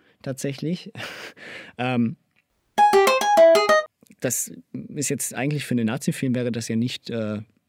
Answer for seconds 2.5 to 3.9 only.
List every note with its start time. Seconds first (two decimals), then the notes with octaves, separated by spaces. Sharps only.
2.78 G#5
2.93 G4
3.07 C5
3.21 G#5
3.37 E4
3.55 G#4
3.69 D#5